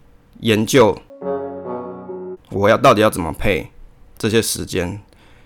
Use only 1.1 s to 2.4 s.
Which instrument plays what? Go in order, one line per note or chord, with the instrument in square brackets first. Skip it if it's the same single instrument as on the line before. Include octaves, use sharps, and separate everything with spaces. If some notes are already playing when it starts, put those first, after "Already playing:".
Already playing: [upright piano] C#4
[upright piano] F#2 [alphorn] C#3
[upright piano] F#2 [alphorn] B2
[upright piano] F#3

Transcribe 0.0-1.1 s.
研究。